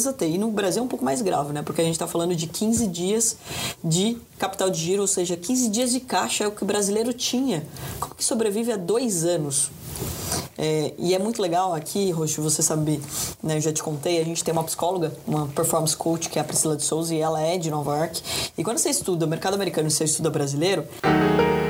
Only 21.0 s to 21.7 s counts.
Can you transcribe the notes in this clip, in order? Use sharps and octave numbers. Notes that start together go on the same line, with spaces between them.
D#2 D#3 F#3 A3 G4
G#4
A#4